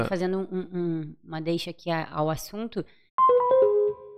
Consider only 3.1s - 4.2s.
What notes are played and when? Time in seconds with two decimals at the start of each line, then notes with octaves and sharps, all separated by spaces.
3.18 C6
3.29 B4
3.40 B5
3.51 C5
3.62 G#4